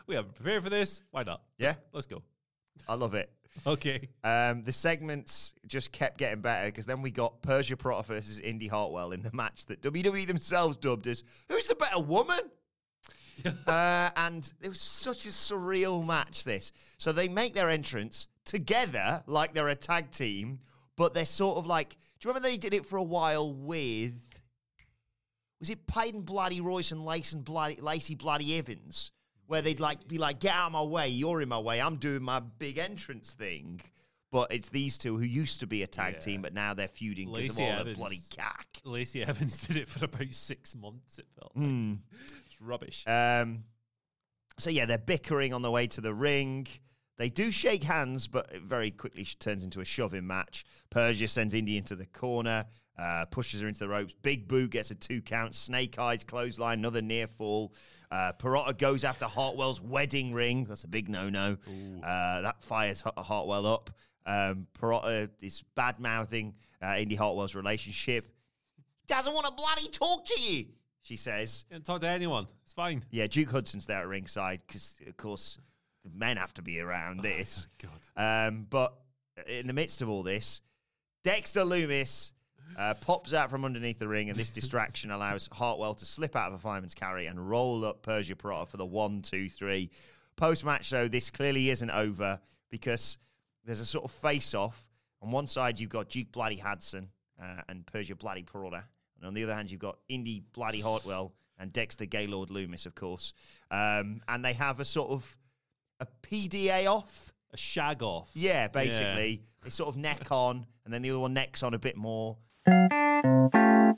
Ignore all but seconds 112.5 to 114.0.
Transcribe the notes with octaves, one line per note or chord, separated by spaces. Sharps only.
F#3 F5
D4
C3
A3 C#4 F4 G4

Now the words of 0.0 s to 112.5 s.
We haven't prepared for this. Why not? Yeah. Let's go. I love it. Okay. Um, the segments just kept getting better because then we got Persia Pirotta versus Indi Hartwell in the match that WWE themselves dubbed as "Who's the better woman?" uh, and it was such a surreal match. This, so they make their entrance together like they're a tag team, but they're sort of like. Do you remember they did it for a while with? Was it Peyton Bloody Royce and Lacey Bloody, Lacey Bloody Evans? Where they'd like be like, get out of my way, you're in my way, I'm doing my big entrance thing. But it's these two who used to be a tag Yeah. team, but now they're feuding because of all the bloody cack. Lacey Evans did it for about six months. It felt like. Hmm. it's rubbish. Um, so yeah, they're bickering on the way to the ring. They do shake hands, but it very quickly turns into a shoving match. Persia sends Indi into the corner, uh, pushes her into the ropes. Big Boo gets a two count. Snake Eyes clothesline, another near fall. Uh, Pirotta goes after Hartwell's wedding ring. That's a big no no. Uh, that fires Hartwell up. Um, Pirotta is bad mouthing uh, Indi Hartwell's relationship. He doesn't want to bloody talk to you, she says. Can't talk to anyone. It's fine. Yeah, Duke Hudson's there at ringside because, of course, the men have to be around this. God. Um, but in the midst of all this, Dexter Lumis uh, pops out from underneath the ring, and this distraction allows Hartwell to slip out of a fireman's carry and roll up Persia Pirotta for the one, two, three. Post match, though, this clearly isn't over because there's a sort of face off. On one side, you've got Duke Bloody Hudson uh, and Persia Bloody Pirotta. And on the other hand, you've got Indi Bloody Hartwell and Dexter Gaylord Lumis, of course. Um, and they have a sort of a PDA off. A shag off. Yeah, basically. They sort of neck on, and then the other one necks on a bit more,